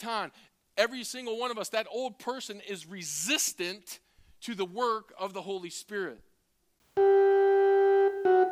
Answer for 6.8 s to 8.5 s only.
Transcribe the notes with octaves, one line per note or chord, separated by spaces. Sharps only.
G4
F#4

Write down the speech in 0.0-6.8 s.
Ton, every single one of us, that old person is resistant to the work of the Holy Spirit.